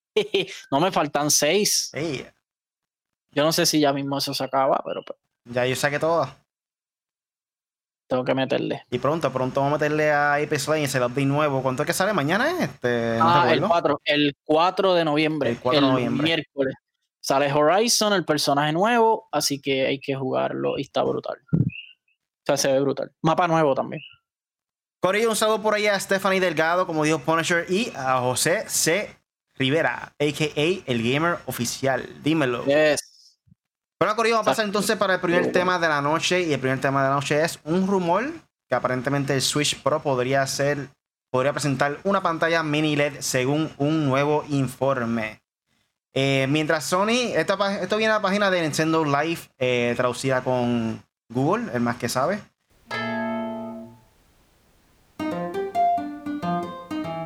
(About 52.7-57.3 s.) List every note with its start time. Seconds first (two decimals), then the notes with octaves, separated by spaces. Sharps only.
52.91 A#2 G#4 A4 E5
55.19 D#4
55.31 F3
55.54 G4
55.75 F5
55.98 D4
56.26 D4
56.42 F3
56.63 C5
56.91 D#4
57.04 E3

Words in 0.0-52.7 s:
no me faltan seis. Yo no sé si ya mismo eso se acaba, pero... Pues. Ya yo saqué todas. Tengo que meterle. Y pronto, pronto vamos a meterle a Apex Legends el update nuevo. ¿Cuánto es que sale mañana? Este, ah, el 4, el 4 de noviembre. El 4 de noviembre. Miércoles. Sale Horizon, el personaje nuevo, así que hay que jugarlo y está brutal. O sea, se ve brutal. Mapa nuevo también. Corillo, un saludo por ahí a Stephanie Delgado, como dijo Punisher, y a José C. Rivera, a.k.a. el gamer oficial. Dímelo. Yes. Bueno, Corillo, vamos a pasar entonces para el primer tema de la noche. Y el primer tema de la noche es un rumor que aparentemente el Switch Pro podría ser, podría presentar una pantalla mini LED según un nuevo informe. Eh, mientras Sony, esto viene a la página de Nintendo Live eh, traducida con Google, el más que sabe.